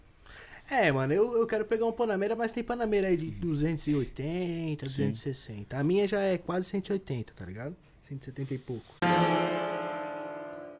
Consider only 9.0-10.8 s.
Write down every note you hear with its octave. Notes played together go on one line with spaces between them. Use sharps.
G#2 D3 E3 F3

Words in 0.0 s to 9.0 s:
É, mano, eu, eu quero pegar um Panameira, mas tem Panameira aí de 280, 260. A minha já é quase 180, tá ligado? 170 e pouco.